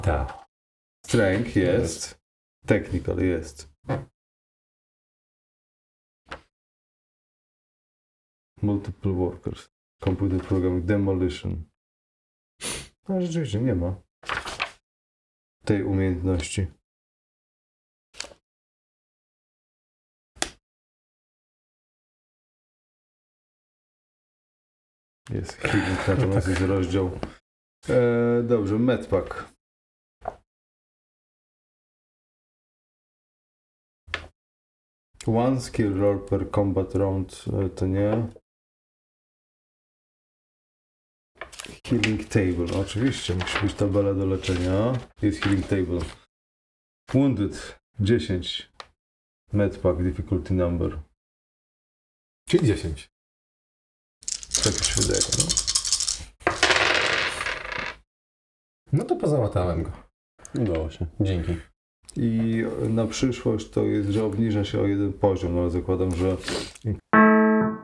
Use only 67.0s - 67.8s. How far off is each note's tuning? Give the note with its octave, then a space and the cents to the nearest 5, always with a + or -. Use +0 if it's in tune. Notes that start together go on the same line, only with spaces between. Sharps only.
A3 -15 E4 -40